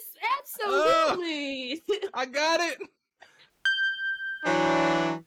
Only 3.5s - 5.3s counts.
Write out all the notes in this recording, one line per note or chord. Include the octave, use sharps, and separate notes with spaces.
G6
E3 F#3 D4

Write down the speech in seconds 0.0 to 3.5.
Absolutely. I got it.